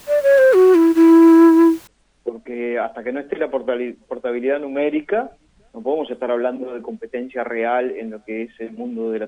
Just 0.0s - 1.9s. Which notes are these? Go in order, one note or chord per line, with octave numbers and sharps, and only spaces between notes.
D5
C#5
C5
F#4
E4
E4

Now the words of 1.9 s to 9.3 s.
porque hasta que no esté la portabilidad numérica, no podemos estar hablando de competencia real en lo que es el mundo de la